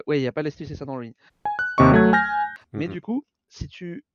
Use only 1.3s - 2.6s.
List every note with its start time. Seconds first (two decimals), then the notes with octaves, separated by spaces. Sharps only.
1.45 G#5
1.59 F#6
1.78 D#2 C3 C4 D#5 C#6
1.92 F#3 A3 G#6
2.13 G#5 F6 G6 A#6